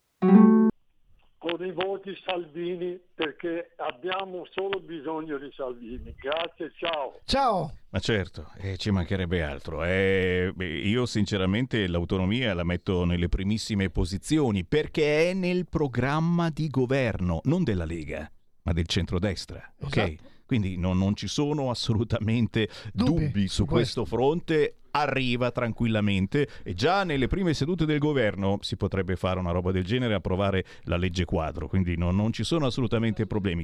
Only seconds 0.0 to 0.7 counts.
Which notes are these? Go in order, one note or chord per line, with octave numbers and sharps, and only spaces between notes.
F#3
G3
A3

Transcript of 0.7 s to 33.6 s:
con i voti Salvini perché abbiamo solo bisogno di Salvini. Grazie, ciao. Ciao. Ma certo, eh, ci mancherebbe altro. Eh, beh, io sinceramente l'autonomia la metto nelle primissime posizioni perché è nel programma di governo, non della Lega, ma del centrodestra. Ok? Esatto. Quindi non, non ci sono assolutamente Dubbi dubbi, su su questo fronte. Arriva tranquillamente e già nelle prime sedute del governo si potrebbe fare una roba del genere, approvare la legge quadro, quindi no- non ci sono assolutamente problemi.